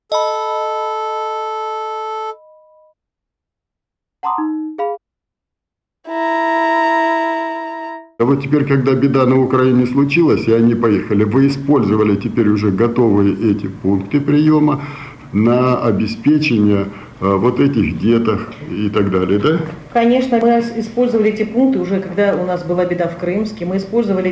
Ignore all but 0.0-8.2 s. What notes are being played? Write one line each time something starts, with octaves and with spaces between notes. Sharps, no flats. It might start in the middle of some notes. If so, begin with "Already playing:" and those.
A4 D#5 B5
F#5 A5 A#5 C6 D6 D#6
D#4
G#4 F5 B5
E4 A#5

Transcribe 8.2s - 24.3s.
А вот теперь, когда беда на Украине случилась, и они поехали, вы использовали теперь уже готовые эти пункты приема на обеспечение Э, вот этих деток и так далее, да? Конечно, мы использовали эти пункты уже, когда у нас была беда в Крымске, мы использовали